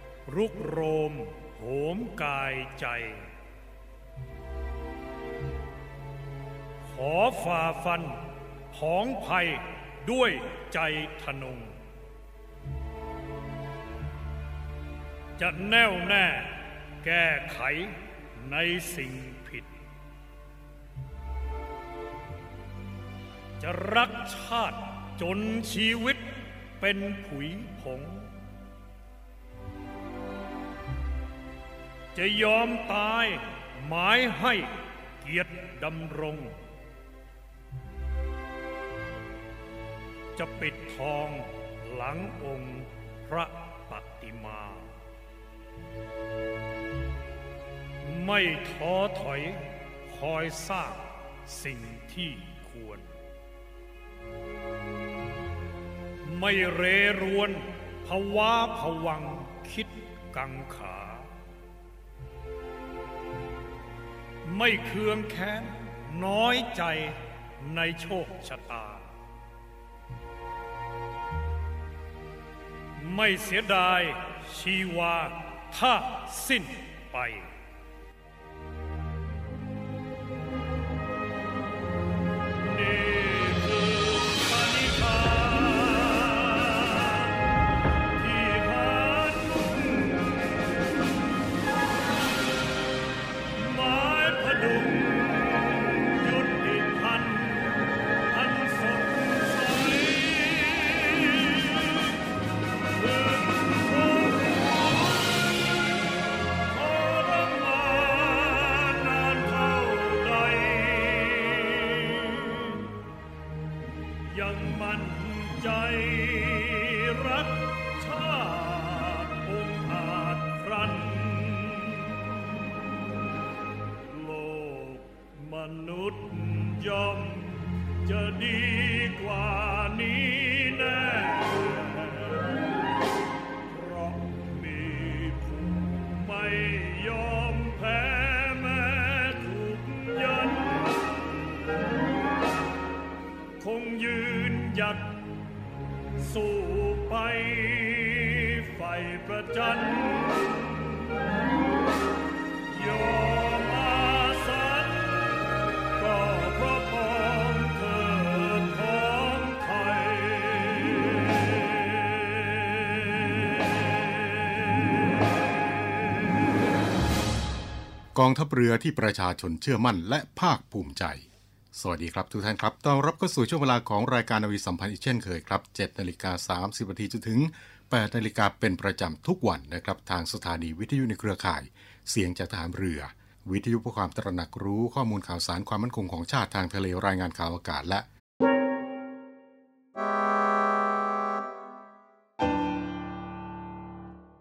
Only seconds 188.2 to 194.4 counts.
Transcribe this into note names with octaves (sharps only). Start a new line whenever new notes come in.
C4 A#4 C#5
G#3 B3 G4 C#5 E5 G5
D1 D4 B4 G5 A5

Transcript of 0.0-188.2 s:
รุกโรมโหมกายใจขอฝ่าฟันผองภัยด้วยใจทนงจะแน่วแน่แก้ไขในสิ่งผิดจะรักชาติจนชีวิตเป็นผุยผงจะยอมตายหมายให้เกียรติดำรงจะปิดทองหลังองค์พระปฏิมาไม่ท้อถอยคอยสร้างสิ่งที่ควรไม่เรรวนภาวะผวังคิดกังขาไม่เคืองแค้นน้อยใจในโชคชะตาไม่เสียดายชีวาถ้าสิ้ใองทัพเรือที่ประชาชนเชื่อมั่นและภาคภูมิใจ สวัสดีครับทุกท่านครับ ต้อนรับเข้าสู่ช่วงเวลาของรายการนาวีสัมพันธ์อีกเช่นเคยครับ7นาฬิกา30นาทีจนถึง 8นาฬิกาเป็นประจำทุกวันนะครับ ทางสถานีวิทยุในเครือข่าย เสียงจากทหารเรือวิทยุเพื่อความตระหนักรู้ข้อมูลข่าวสารความมั่นคงของชาติทางทะเลรายงานข่าวอากาศ และ